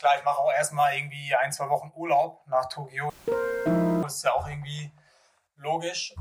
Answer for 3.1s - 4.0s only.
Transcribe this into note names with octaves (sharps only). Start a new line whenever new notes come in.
A#4 C5
F3 G#3 D#4 E4 E5